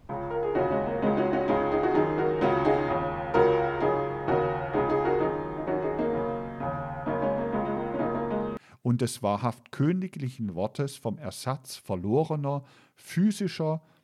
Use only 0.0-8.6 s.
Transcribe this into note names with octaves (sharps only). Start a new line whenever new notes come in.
C#2 C#3
A#4
G#4
D#2 C#3 C#4 F#4
G#3 C#4
A#3
C#2 C#3 G#3 C#4
C#4 F#4
C#4 F#4
C#2 C#3 D#4 G#4
D#4 G#4
F#4
F#2 D#3 D#4 G#4
F#4 A#4
C#2 C#3 C#4 F#4
D#4 G#4
D#2 C#3
C#2 C#3 F#4 A#4
F#2 C#3 D#4 G#4
D#2 C#3 F#4 A#4
C#2 C#3 D#4 G#4
D#4 G#4
F#4 A#4
F#2 D#3 D#4 G#4
D#4
F#2 D#3 C#4 F#4
D#4 G#4
A#3 D#4
F#2 C#3
D#2 C#3
F#2 C#3 A#3 D#4
G#3 C#4
A#3
C#2 C#3 G#3
G#3
A#3
C#4
F#2 C#3 A#3 D#4
A#3
G#3